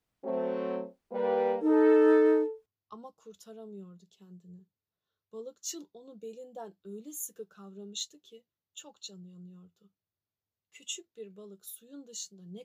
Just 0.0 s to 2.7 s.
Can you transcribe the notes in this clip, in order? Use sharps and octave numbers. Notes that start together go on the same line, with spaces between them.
F#3 A3 C4
G3 A#3 B4
D#4 A4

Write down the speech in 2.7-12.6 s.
ama kurtaramıyordu kendini. Balıkçıl onu belinden öyle sıkı kavramıştı ki çok canı yanıyordu. Küçük bir balık suyun dışında ne